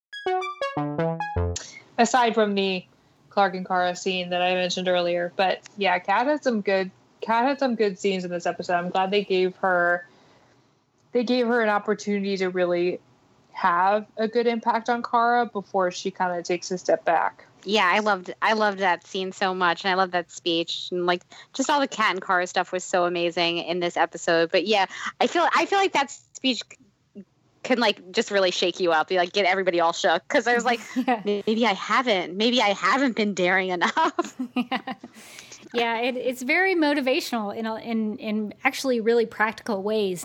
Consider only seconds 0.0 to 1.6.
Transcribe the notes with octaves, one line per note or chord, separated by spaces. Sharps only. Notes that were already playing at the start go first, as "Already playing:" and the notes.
G#6
F#4
D6
C#5
D3
E3
G#5
F2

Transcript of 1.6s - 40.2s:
Aside from the Clark and Kara scene that I mentioned earlier, but yeah, Cat had some good. Cat had some good scenes in this episode. I'm glad they gave her. They gave her an opportunity to really have a good impact on Kara before she kind of takes a step back. Yeah, I loved I loved that scene so much, and I love that speech, and like just all the cat and car stuff was so amazing in this episode. But yeah, I feel I feel like that speech can like just really shake you up, you like get everybody all shook because I was like, Yeah. maybe I haven't, maybe I haven't been daring enough. Yeah, it, it's very motivational in, a, in in actually really practical ways.